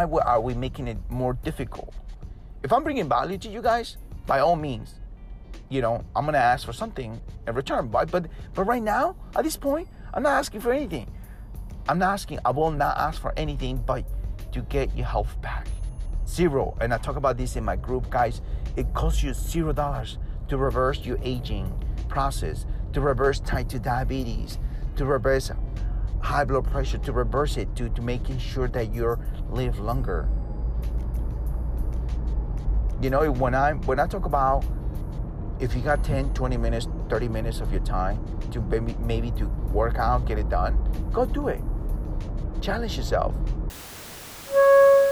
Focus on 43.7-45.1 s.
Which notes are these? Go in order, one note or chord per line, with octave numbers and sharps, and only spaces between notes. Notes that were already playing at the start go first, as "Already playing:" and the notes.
C#5